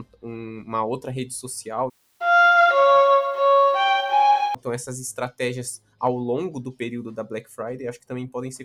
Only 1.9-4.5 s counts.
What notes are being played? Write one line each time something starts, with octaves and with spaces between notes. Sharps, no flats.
F5
C#5
C#5
G5
G#5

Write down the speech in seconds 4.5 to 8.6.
Então, essas estratégias ao longo do período da Black Friday acho que também podem ser